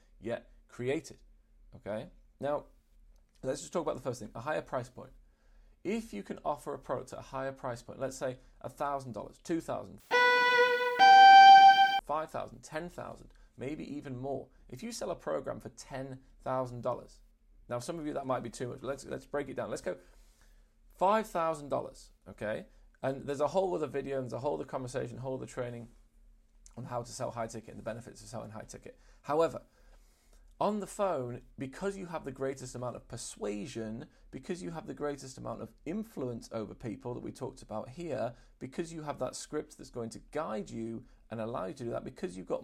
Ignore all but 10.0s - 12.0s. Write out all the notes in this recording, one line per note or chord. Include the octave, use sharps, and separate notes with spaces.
B4
G5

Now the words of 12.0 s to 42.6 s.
$5,000, $10,000, maybe even more. If you sell a program for $10,000, now some of you that might be too much. Let's let's break it down. Let's go $5,000, okay? And there's a whole other video, and there's a whole other conversation, whole other training on how to sell high ticket and the benefits of selling high ticket. However, on the phone, because you have the greatest amount of persuasion, because you have the greatest amount of influence over people that we talked about here, because you have that script that's going to guide you and allow you to do that, because you've got